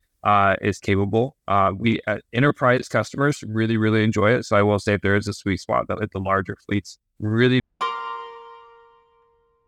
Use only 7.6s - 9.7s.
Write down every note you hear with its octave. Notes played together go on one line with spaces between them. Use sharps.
A#4 C6 D6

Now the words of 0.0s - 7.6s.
uh, is capable. Uh, we uh, enterprise customers really, really enjoy it. So I will say if there is a sweet spot that the larger fleets really